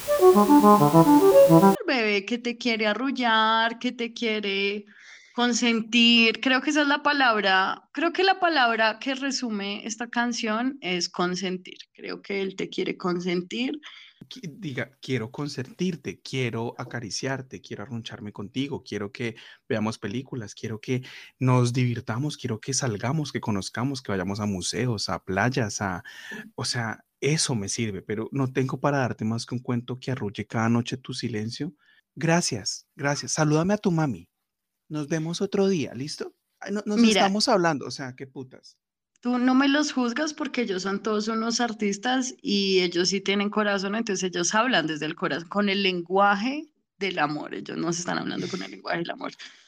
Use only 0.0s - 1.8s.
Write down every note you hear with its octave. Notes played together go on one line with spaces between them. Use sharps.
D5
F#4
G#3
D4
G#3
D3
E3
D4
G4
C#5
E3
G3